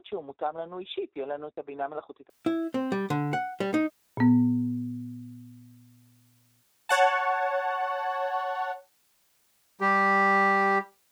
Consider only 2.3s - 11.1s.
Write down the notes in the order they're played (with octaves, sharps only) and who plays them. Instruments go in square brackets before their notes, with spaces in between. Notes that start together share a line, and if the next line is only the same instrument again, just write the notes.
[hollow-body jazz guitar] E4
C4
G3
D3
F#5
G3
D#4
[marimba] A#2 B3
[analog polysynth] C#5 F#5 A5
[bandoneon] G3 G4